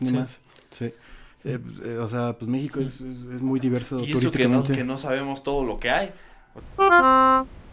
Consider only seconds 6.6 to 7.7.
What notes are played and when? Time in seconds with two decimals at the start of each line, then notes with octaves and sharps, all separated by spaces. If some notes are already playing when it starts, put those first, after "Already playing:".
6.79 G4
6.90 F4
7.01 C4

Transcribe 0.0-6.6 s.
tiene sí. más. Sí. Eh, eh, o sea, pues México es, es, es muy diverso y turísticamente. Que no, que no, sabemos todo lo que hay. O